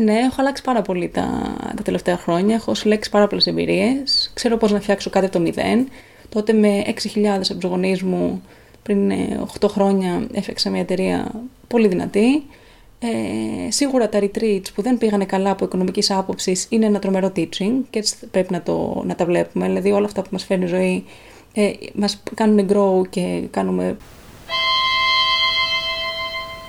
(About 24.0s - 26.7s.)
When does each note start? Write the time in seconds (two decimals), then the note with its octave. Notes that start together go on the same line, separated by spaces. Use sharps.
24.49 E5 C6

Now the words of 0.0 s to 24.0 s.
ναι, έχω αλλάξει πάρα πολύ τα, τα τελευταία χρόνια. Έχω συλλέξει πάρα πολλές εμπειρίες. Ξέρω πώς να φτιάξω κάτι από το μηδέν. Τότε με 6.000 από τους γονείς μου πριν 8 ε, χρόνια έφτιαξα μια εταιρεία πολύ δυνατή. Ε, σίγουρα τα retreats που δεν πήγανε καλά από οικονομικής άποψης είναι ένα τρομερό teaching και έτσι πρέπει να, το, να τα βλέπουμε. Δηλαδή όλα αυτά που μας φέρνει η ζωή ε, μας κάνουν grow και κάνουμε